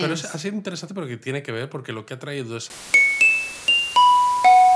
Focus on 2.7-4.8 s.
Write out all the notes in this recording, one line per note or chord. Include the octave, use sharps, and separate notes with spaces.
C#7
E7
F7
B5
F#5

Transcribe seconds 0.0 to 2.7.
pero es- ha sido interesante porque tiene que ver porque lo que ha traído es